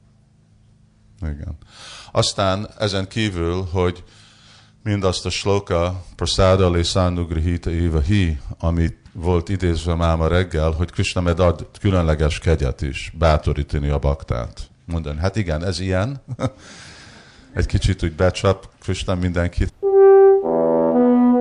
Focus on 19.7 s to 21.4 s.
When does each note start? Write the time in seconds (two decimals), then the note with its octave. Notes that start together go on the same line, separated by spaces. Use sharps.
19.84 G4
20.44 E2
20.93 B3